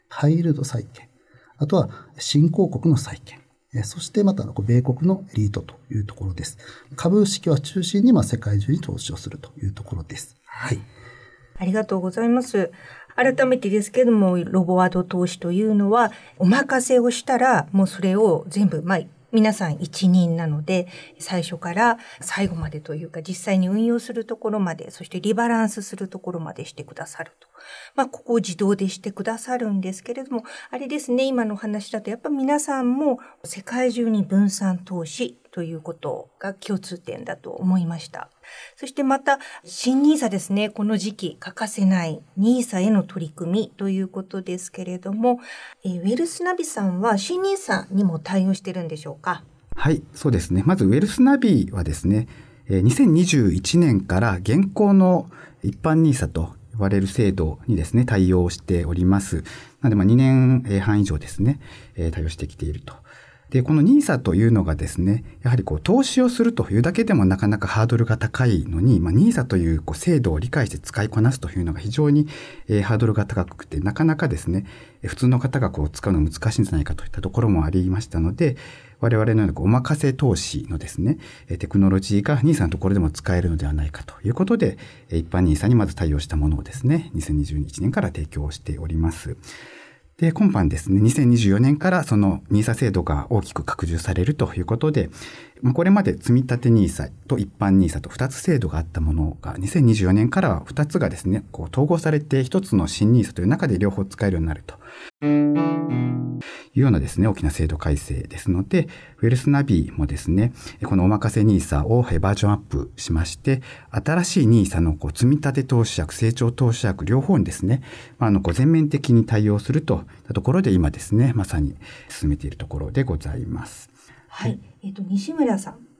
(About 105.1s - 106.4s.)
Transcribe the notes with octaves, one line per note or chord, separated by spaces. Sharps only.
D3
E3
B2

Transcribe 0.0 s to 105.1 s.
ハイールド債券、あとは新興国の債券、そしてまた、米国のエリートというところです。株式は中心に、まあ、世界中に投資をするというところです。はい。ありがとうございます。改めてですけども、ロボワード投資というのは、お任せをしたら、もうそれを全部、まあ、皆さん一人なので、最初から最後までというか、実際に運用するところまで、そしてリバランスするところまでしてくださると。まあ、ここを自動でしてくださるんですけれども、あれですね、今の話だと、やっぱ皆さんも世界中に分散投資ということが共通点だと思いました。そしてまた、新 nisa ですね。この時期欠かせない nisa への取り組みということですけれども、えー、ウェルスナビさんは新 nisa にも対応してるんでしょうか？はい、そうですね。まず、ウェルスナビはですね、2021年から現行の 一般 nisa と呼ばれる制度にですね、対応しております。なので、まあ、2年半以上ですね、対応してきていると。で、この NISA というのがですね、やはりこう投資をするというだけでもなかなかハードルが高いのに、まあ、NISA というこう制度を理解して使いこなすというのが非常に、えー、ハードルが高くて、なかなかですね、普通の方がこう使うの難しいんじゃないかといったところもありましたので、我々のようなお任せ投資のですね、テクノロジーが NISA のところでも使えるのではないかということで、一般 NISA にまず対応したものをですね、2021年から提供しております。で、今般ですね、2024年からその NISA 制度が大きく拡充されるということで、これまで積立 NISA と一般 NISA と2つ制度があったものが、2024年からは2つがですね、こう統合されて1つの新 NISA という中で両方使えるようになると。